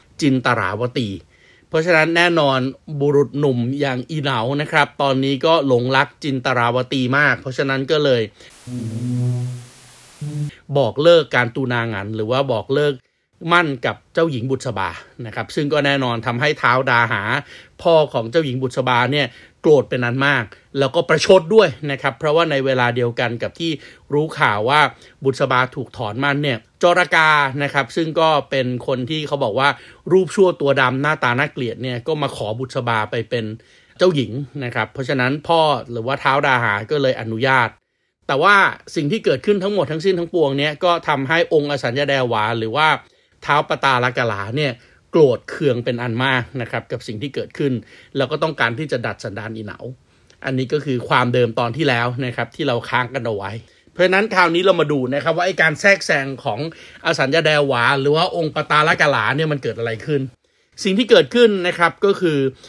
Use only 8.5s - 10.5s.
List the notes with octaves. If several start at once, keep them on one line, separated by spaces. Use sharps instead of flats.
B2
A2
B2
D3